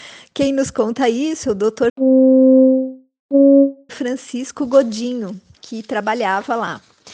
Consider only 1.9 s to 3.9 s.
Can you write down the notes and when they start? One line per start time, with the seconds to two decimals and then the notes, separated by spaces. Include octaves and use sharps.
2.00 C4
3.33 C#4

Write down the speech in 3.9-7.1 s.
Francisco Godinho, que trabalhava lá.